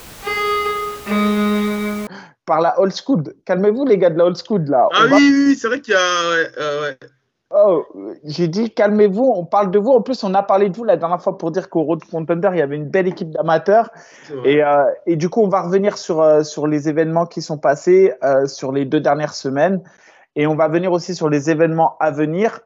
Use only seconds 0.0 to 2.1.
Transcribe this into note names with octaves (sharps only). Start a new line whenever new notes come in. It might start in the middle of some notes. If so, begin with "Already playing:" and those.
G#4
G#3